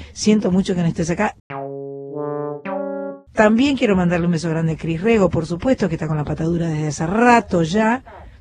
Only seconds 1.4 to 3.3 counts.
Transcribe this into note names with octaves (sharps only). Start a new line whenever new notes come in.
C#3
D3
G3 C#4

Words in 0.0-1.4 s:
Siento mucho que no estés acá.